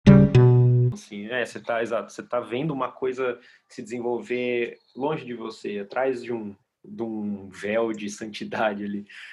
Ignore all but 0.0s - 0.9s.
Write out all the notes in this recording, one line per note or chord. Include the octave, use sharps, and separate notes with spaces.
D#1 C#3 G3
B2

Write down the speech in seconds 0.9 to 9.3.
assim. É, você tá, exato, você tá vendo uma coisa se desenvolver longe de você, atrás de um, de um véu de santidade ali.